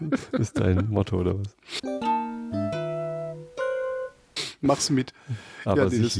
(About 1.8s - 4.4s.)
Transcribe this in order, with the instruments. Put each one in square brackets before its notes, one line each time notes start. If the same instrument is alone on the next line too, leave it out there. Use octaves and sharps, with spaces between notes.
[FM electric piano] C4 G4 D5
[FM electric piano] A#3 [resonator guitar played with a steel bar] D#4 A5
[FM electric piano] G#2 G#3 D4 [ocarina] E5
[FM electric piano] D#3 F4 [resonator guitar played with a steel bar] B4
[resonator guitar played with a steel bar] A#4 [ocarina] C5 [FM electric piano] C#5 C6 F#6